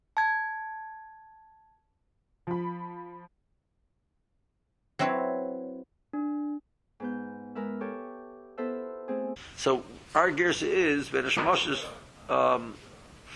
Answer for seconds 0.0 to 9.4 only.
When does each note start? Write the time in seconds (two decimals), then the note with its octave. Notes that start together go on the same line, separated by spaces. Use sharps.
0.17 A5 G#6
2.47 F3 B5
4.99 F#3 C4 E4 B4 C#5
6.13 D4
7.00 G#2 B3 G6
7.55 G#3 A#4 B4 E5
7.81 G4 A4 C#5
8.58 B3 E4 F4 A4 C5 E5
9.08 A3 C4 G#4